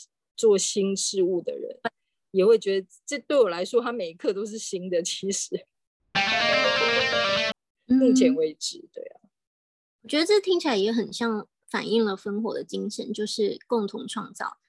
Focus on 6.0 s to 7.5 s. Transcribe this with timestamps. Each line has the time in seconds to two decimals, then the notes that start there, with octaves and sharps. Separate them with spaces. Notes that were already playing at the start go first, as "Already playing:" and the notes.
6.16 G3 G5
6.28 A3 F5
6.40 A#3 D#5
6.49 D5
6.53 C4
6.59 D5
6.64 A#3 C5
6.76 C4 A#4
6.88 A#3
6.96 C5
7.00 C4
7.12 A#3 D5
7.24 G3 D5
7.37 A3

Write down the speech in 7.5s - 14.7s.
目前为止，嗯、对啊，我觉得这听起来也很像。反映了分火的精神，就是共同创造。